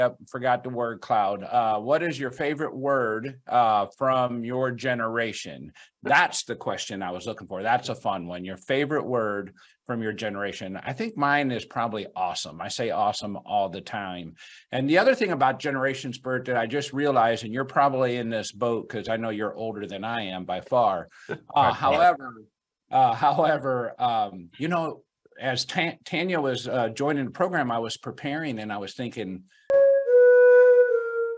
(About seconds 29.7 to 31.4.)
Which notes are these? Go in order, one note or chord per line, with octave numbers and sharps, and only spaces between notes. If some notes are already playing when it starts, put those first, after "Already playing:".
Already playing: C#5
B4
A#4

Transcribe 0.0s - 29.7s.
Yep, forgot the word cloud. Uh, what is your favorite word uh, from your generation? That's the question I was looking for. That's a fun one. Your favorite word from your generation. I think mine is probably awesome. I say awesome all the time. And the other thing about generations, Burt, that I just realized, and you're probably in this boat because I know you're older than I am by far. Uh, however, uh, however, um, you know, as Ta- Tanya was uh, joining the program, I was preparing and I was thinking,